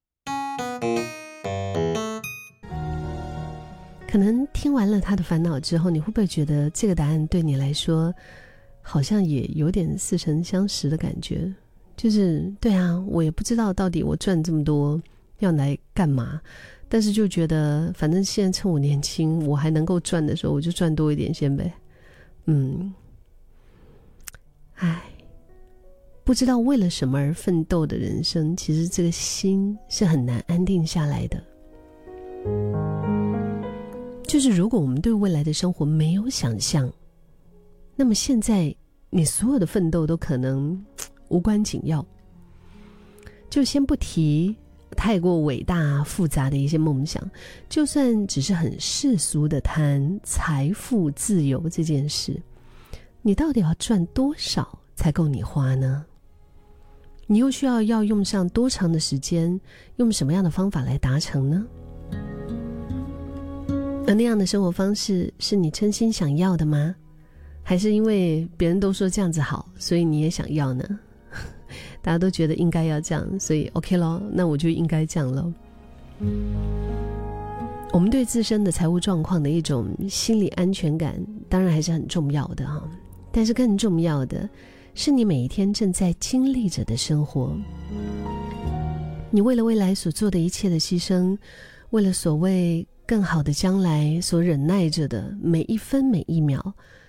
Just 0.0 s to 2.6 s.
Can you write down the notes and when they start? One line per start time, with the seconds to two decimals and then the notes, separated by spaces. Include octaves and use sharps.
0.27 C#4
0.59 B3
0.82 A#2
0.97 D#4
1.45 G2
1.75 E2
1.95 A3
2.24 D#6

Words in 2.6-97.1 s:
可能听完了他的烦恼之后，你会不会觉得这个答案对你来说，好像也有点似曾相识的感觉？就是对啊，我也不知道到底我赚这么多要来干嘛，但是就觉得反正现在趁我年轻，我还能够赚的时候，我就赚多一点先呗。嗯，不知道为了什么而奋斗的人生，其实这个心是很难安定下来的。就是如果我们对未来的生活没有想象，那么现在你所有的奋斗都可能无关紧要。就先不提太过伟大复杂的一些梦想，就算只是很世俗的谈财富自由这件事，你到底要赚多少才够你花呢？你又需要要用上多长的时间，用什么样的方法来达成呢？而那样的生活方式是你真心想要的吗？还是因为别人都说这样子好，所以你也想要呢？大家都觉得应该要这样，所以 OK 咯，那我就应该这样喽。我们对自身的财务状况的一种心理安全感，当然还是很重要的哈。但是更重要的。是你每一天正在经历着的生活，你为了未来所做的一切的牺牲，为了所谓更好的将来所忍耐着的每一分每一秒，